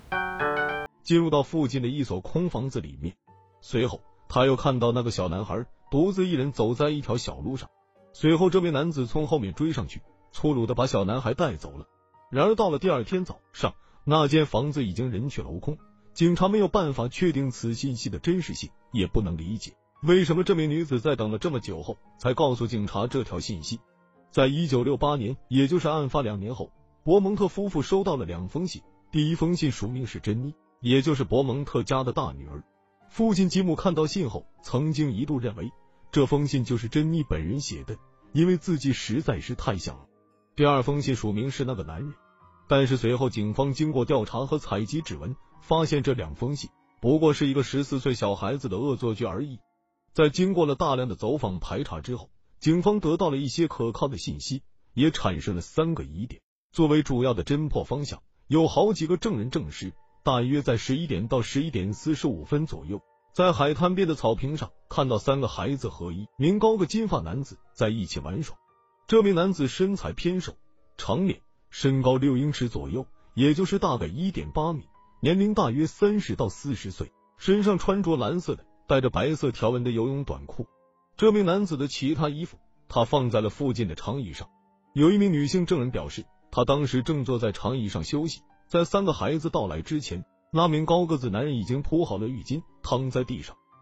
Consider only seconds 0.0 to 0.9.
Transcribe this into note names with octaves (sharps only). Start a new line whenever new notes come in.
F#3 G5
D3 G#5
F#5
G5